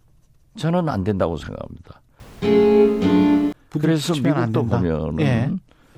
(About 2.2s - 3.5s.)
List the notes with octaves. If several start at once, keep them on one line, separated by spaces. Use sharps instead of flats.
G#3 A3 C#4 F4 G#4
G#3 A3 C#4 D4 F4